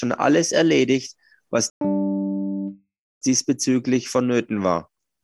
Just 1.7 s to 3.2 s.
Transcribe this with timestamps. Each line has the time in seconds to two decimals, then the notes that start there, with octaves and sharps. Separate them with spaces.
1.81 G3 D4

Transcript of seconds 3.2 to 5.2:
diesbezüglich vonnöten war.